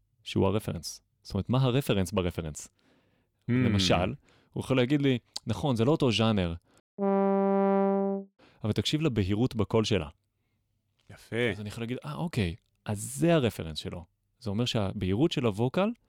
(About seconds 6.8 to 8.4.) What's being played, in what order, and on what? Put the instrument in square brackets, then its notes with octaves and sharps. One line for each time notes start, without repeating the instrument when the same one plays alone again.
[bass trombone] G3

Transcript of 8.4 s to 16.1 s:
אבל תקשיב לבהירות בקול שלה. יפה. אז אני יכול להגיד, אה, אוקיי, אז זה הרפרנס שלו. זה אומר שהבהירות של הווקל,